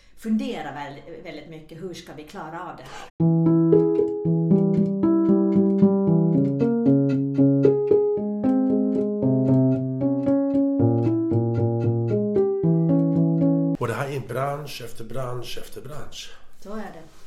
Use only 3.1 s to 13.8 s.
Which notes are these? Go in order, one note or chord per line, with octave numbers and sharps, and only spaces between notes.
E3
E4
G#4
G#4
E3
G3
G3
E4
G3
G3
G3
E3
C#3
A#3
C#3
C#3
C#3
G#4
G#4
G#3
C4
G#3
G#3
C3
C3
C3
C#4
C#4
C#4
A#2
E4
A#2
A#2
A#2
G#3
G4
E3
C#4
E3
C#4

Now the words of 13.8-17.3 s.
Och det här är bransch efter bransch efter bransch. Så är det.